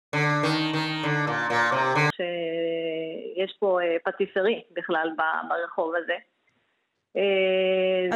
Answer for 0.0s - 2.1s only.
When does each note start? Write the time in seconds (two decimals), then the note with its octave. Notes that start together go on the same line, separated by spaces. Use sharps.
0.13 D3
0.43 D#3
0.73 D#3
1.03 D3
1.27 A#2
1.50 A#2
1.72 C3
1.95 D3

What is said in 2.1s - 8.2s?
שיש פה אה, פטיסרי בכלל ב- ברחוב הזה. אה,